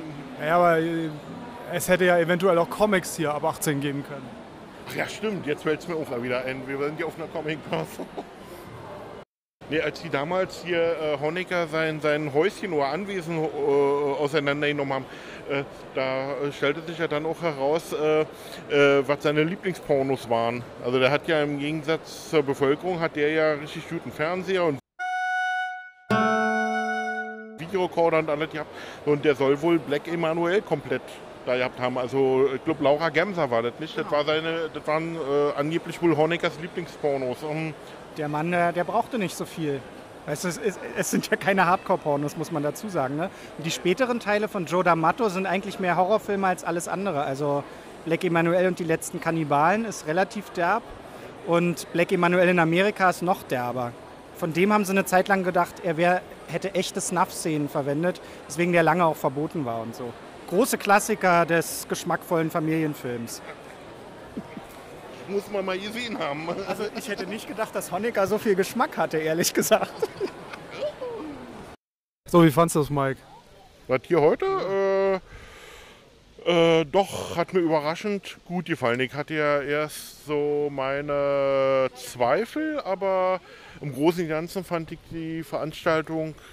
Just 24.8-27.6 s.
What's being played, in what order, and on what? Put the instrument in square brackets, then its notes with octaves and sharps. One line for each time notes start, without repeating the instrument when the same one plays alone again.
[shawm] F#5
[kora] A3 [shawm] F#5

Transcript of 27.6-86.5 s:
Videorekorder und alles gehabt. Und der soll wohl Black Emanuel komplett da gehabt haben. Also ich glaube Laura Gemser war das nicht. Das, war seine, das waren äh, angeblich wohl Honeckers Lieblingspornos. Ähm, Der Mann, der, der brauchte nicht so viel. Weißt du, es, es sind ja keine Hardcore-Pornos, muss man dazu sagen. Ne? Die späteren Teile von Joe D'Amato sind eigentlich mehr Horrorfilme als alles andere. Also Black Emanuel und die letzten Kannibalen ist relativ derb. Und Black Emanuel in Amerika ist noch derber. Von dem haben sie eine Zeit lang gedacht, er wär, hätte echte Snuff-Szenen verwendet, weswegen der lange auch verboten war und so. Große Klassiker des geschmackvollen Familienfilms. muss man mal gesehen haben. Also ich hätte nicht gedacht, dass Honecker so viel Geschmack hatte, ehrlich gesagt. So, wie fandest du das, Mike? Was hier heute? Äh, äh, doch, hat mir überraschend gut gefallen. Ich hatte ja erst so meine Zweifel, aber im Großen und Ganzen fand ich die Veranstaltung